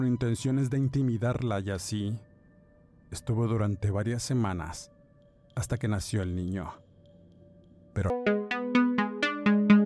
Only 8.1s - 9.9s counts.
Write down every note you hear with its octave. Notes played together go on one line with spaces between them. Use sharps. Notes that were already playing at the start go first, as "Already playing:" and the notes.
Already playing: B3
G#3
B3
B3
G#3
D4
G#3
G#3